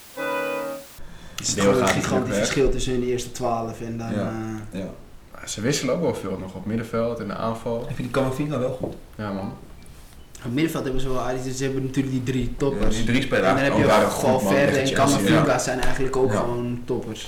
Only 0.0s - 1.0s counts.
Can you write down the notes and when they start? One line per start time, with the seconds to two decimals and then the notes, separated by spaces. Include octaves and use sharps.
0.17 D#3 A#3 C#4 B4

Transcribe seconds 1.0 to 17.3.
Het is gewoon een gigantisch verschil tussen de eerste 12 en dan... Ja. eh, Ja. Ze wisselen ook wel veel nog op middenveld in de aanval. Ik vind die Camavinga wel goed. Ja man. Het middenveld hebben ze wel aardig, dus ze hebben natuurlijk die drie Ja, toppers. die drie spelen en dan heb je man, Valverde en Camavinga ja. zijn eigenlijk ook Ja. gewoon toppers.